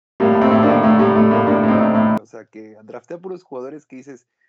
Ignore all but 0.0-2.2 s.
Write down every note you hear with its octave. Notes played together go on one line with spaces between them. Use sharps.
A2 G3 A#3
A2
A3 C4
A2
A#3 D4
A2
A2 A3
A2 G3
A2 A3
A2 G3 A#3
A2 A#3 D4
A2 C4 D#4
A2
A2